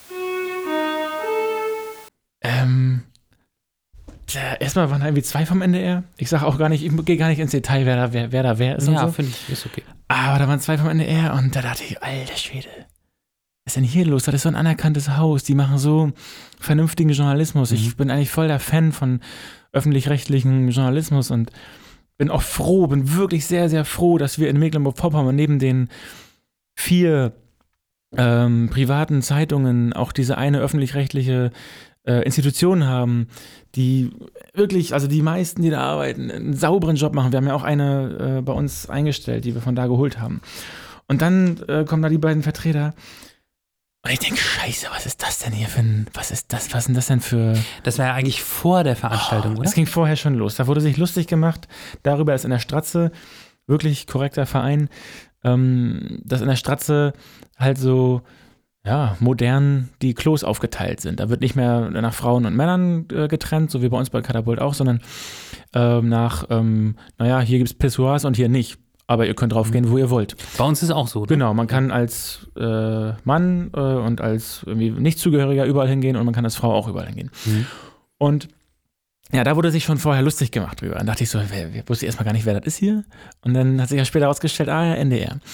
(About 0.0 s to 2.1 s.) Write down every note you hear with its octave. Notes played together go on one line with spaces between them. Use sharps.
F#4
D#4
A4